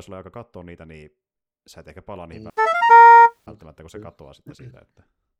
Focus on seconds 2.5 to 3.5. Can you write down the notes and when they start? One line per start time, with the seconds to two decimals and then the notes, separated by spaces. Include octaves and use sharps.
2.58 A4
2.66 E5
2.74 F5
2.82 A#5
2.90 A#4